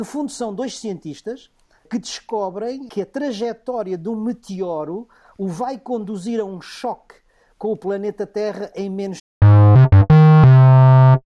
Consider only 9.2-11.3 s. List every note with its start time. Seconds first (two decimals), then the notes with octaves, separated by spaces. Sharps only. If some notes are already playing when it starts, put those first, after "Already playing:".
9.42 G#2
9.75 C3
9.92 G2
10.10 D#3
10.43 C3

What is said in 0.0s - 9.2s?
fundo, são dois cientistas que descobrem que a trajetória de um meteoro o vai conduzir a um choque com o planeta Terra em menos